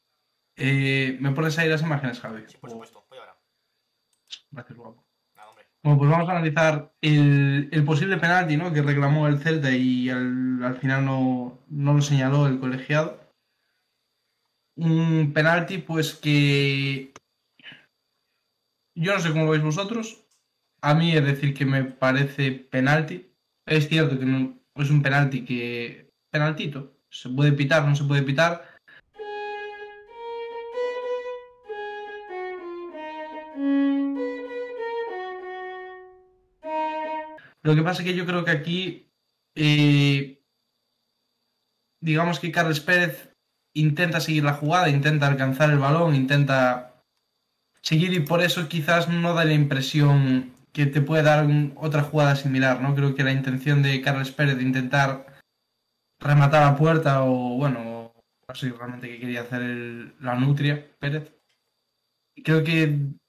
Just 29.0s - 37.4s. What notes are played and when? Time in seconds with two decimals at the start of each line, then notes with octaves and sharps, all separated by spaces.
29.17 G#4
30.11 A#4
30.73 B4
31.04 B4
31.67 G#4
32.29 F#4
32.60 F4
32.91 D#4
33.54 C#4
34.16 B4
34.47 B4
34.79 A#4
35.09 F#4
35.41 F#4
36.65 D#4